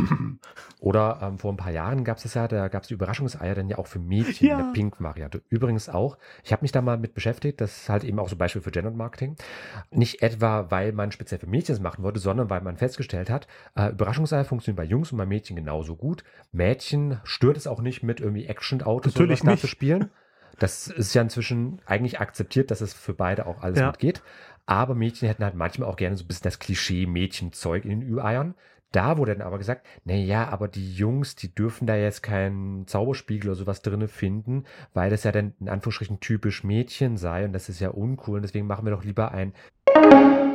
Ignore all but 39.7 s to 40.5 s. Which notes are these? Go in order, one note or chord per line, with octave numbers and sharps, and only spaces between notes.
C#5
D#4
G#4
C#4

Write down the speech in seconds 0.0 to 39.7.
Oder ähm, vor ein paar Jahren gab es das ja, da gab es die Überraschungseier dann ja auch für Mädchen Ja. in der Pink-Variante. Übrigens auch, ich habe mich da mal mit beschäftigt, das ist halt eben auch so ein Beispiel für Gender Marketing. Nicht etwa, weil man speziell für Mädchen es machen wollte, sondern weil man festgestellt hat, äh, Überraschungseier funktionieren bei Jungs und bei Mädchen genauso gut. Mädchen stört es auch nicht mit irgendwie Action-Autos oder Natürlich was da zu spielen. Das ist ja inzwischen eigentlich akzeptiert, dass es für beide auch alles Ja. mitgeht. Aber Mädchen hätten halt manchmal auch gerne so ein bisschen das Klischee-Mädchenzeug in den Ü-Eiern. Da wurde dann aber gesagt, na ja, aber die Jungs, die dürfen da jetzt keinen Zauberspiegel oder sowas drinne finden, weil das ja dann in Anführungsstrichen typisch Mädchen sei und das ist ja uncool und deswegen machen wir doch lieber ein